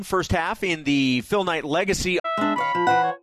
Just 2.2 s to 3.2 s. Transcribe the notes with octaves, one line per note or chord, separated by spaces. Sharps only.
E5
G#3 D4
D#3 C#5 F5 B5
F3
E3 C5 F#5
C#5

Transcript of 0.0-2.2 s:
first half in the Phil Knight legacy.